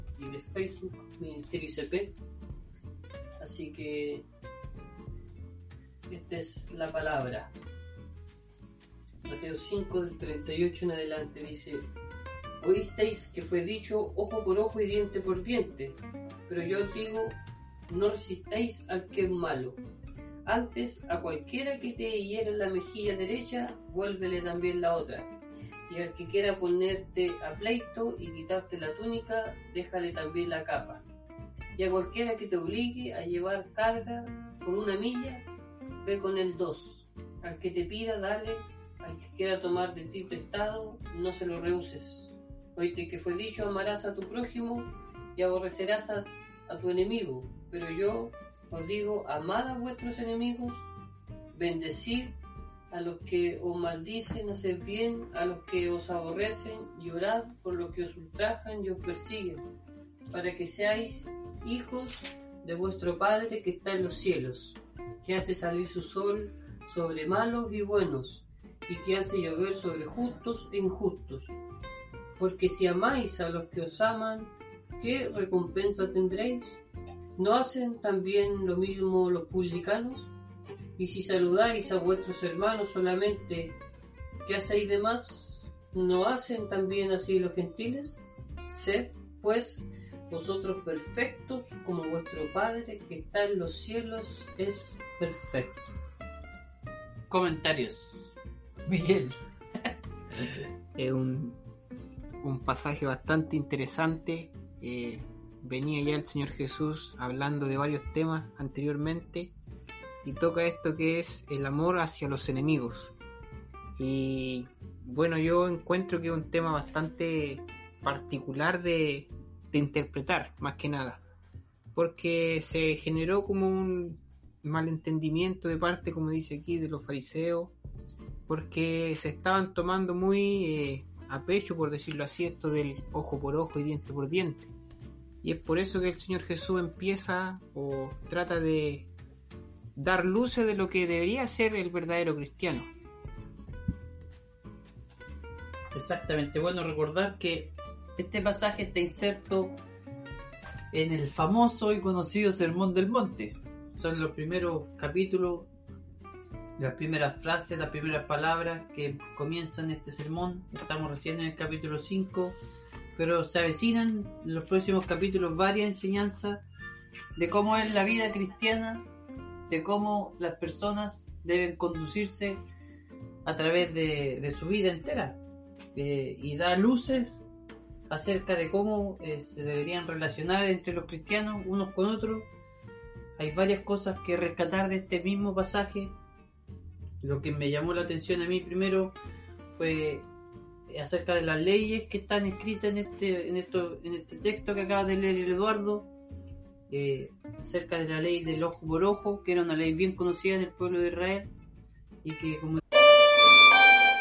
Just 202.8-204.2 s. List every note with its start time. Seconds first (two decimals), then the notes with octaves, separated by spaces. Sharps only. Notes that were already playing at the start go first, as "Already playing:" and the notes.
202.93 D5
203.36 D6
203.73 G5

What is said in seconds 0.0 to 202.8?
y de Facebook, Ministerio ICP. Así que esta es la palabra. Mateo 5 del 38 en adelante dice, Oísteis que fue dicho ojo por ojo y diente por diente, pero yo os digo, no resistáis al que es malo. Antes, a cualquiera que te hiera la mejilla derecha, vuélvele también la otra. Y al que quiera ponerte a pleito y quitarte la túnica, déjale también la capa. Y a cualquiera que te obligue a llevar carga por una milla, ve con el dos. Al que te pida, dale. Al que quiera tomar de ti prestado, no se lo rehuses. Oíste que fue dicho, amarás a tu prójimo y aborrecerás a, a tu enemigo. Pero yo os digo, amad a vuestros enemigos, bendecid a los que os maldicen, haced bien a los que os aborrecen, y orad por los que os ultrajan y os persiguen, para que seáis hijos de vuestro Padre que está en los cielos, que hace salir su sol sobre malos y buenos, y que hace llover sobre justos e injustos. Porque si amáis a los que os aman, ¿qué recompensa tendréis? ¿No hacen también lo mismo los publicanos? Y si saludáis a vuestros hermanos solamente, ¿qué hacéis de más? ¿No hacen también así los gentiles? Sed, pues, vosotros perfectos como vuestro Padre que está en los cielos es perfecto. Comentarios. Miguel. Es un, un pasaje bastante interesante. Eh, venía ya el Señor Jesús hablando de varios temas anteriormente y toca esto que es el amor hacia los enemigos. Y bueno, yo encuentro que es un tema bastante particular de, de interpretar, más que nada, porque se generó como un malentendimiento de parte, como dice aquí, de los fariseos, porque se estaban tomando muy eh, a pecho, por decirlo así, esto del ojo por ojo y diente por diente. Y es por eso que el Señor Jesús empieza o trata de dar luces de lo que debería ser el verdadero cristiano. Exactamente, bueno recordar que este pasaje está inserto en el famoso y conocido Sermón del Monte. Son los primeros capítulos, las primeras frases, las primeras palabras que comienzan este sermón. Estamos recién en el capítulo 5, pero se avecinan en los próximos capítulos varias enseñanzas de cómo es la vida cristiana, de cómo las personas deben conducirse a través de, su vida entera eh, y da luces acerca de cómo eh, se deberían relacionar entre los cristianos unos con otros. Hay varias cosas que rescatar de este mismo pasaje. Lo que me llamó la atención a mí primero fue acerca de las leyes que están escritas en este, en esto, en este texto que acaba de leer el Eduardo, eh, acerca de la ley del ojo por ojo, que era una ley bien conocida en el pueblo de Israel y que, como